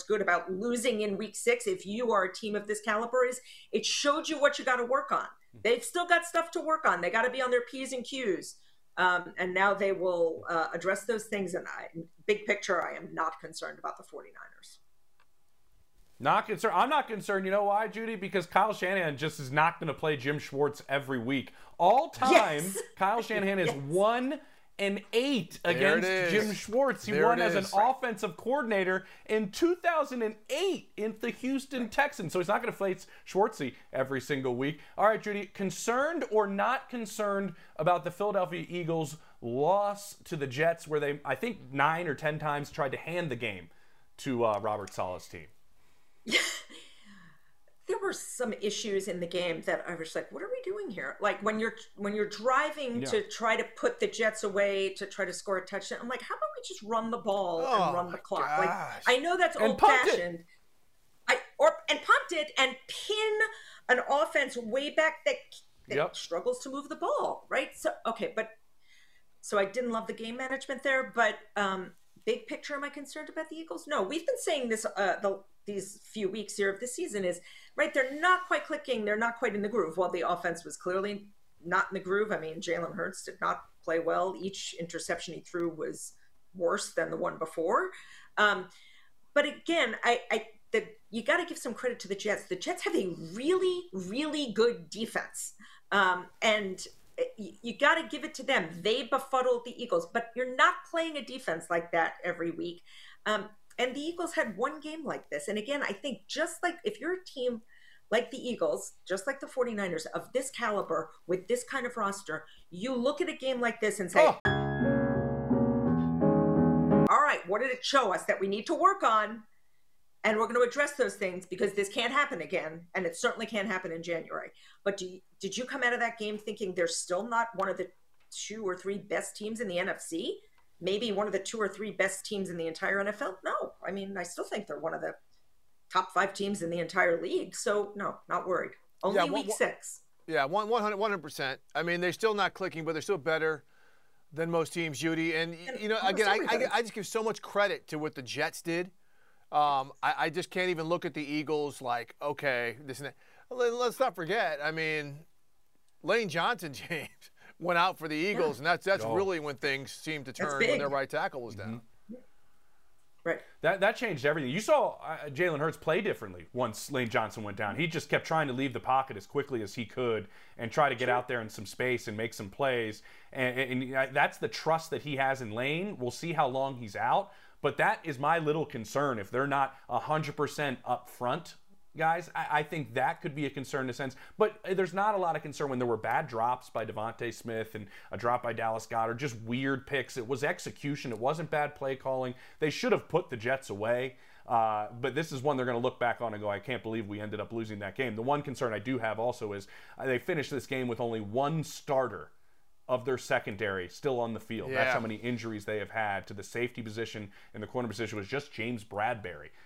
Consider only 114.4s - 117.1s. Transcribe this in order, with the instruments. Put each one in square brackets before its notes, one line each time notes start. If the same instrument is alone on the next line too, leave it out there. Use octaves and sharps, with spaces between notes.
[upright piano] C#2 G#6
B2 A#3 C#4
C#2
B2 A#3 C#4
E2
D#3 G#3 C#4
E2
D#3 G#3 C#4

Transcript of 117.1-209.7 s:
all right, what did it show us that we need to work on? And we're going to address those things because this can't happen again. And it certainly can't happen in January. But you, did you come out of that game thinking they're still not one of the two or three best teams in the NFC? Maybe one of the two or three best teams in the entire NFL? No. I mean, I still think they're one of the top five teams in the entire league. So, no, not worried. Only yeah, week one, six. Yeah, 100, 100%. I mean, they're still not clicking, but they're still better than most teams, Judy. And, and you know, again, I, I, I, just give so much credit to what the Jets did. Um, I, I, just can't even look at the Eagles like, okay, this and that. Let's not forget, I mean, Lane Johnson, James, went out for the Eagles, yeah. and that's that's oh. really when things seemed to turn when their right tackle was down. Mm-hmm. Right. That that changed everything. You saw uh, Jalen Hurts play differently once Lane Johnson went down. He just kept trying to leave the pocket as quickly as he could and try to get out there in some space and make some plays. And, and, and that's the trust that he has in Lane. We'll see how long he's out. But that is my little concern. If they're not 100% up front guys. I, I, think that could be a concern in a sense. But there's not a lot of concern when there were bad drops by DeVonta Smith and a drop by Dallas Goedert, just weird picks. It was execution. It wasn't bad play calling. They should have put the Jets away. Uh, but this is one they're going to look back on and go, I can't believe we ended up losing that game. The one concern I do have also is uh, they finished this game with only one starter of their secondary still on the field. Yeah. That's how many injuries they have had to the safety position and the corner position was just James Bradberry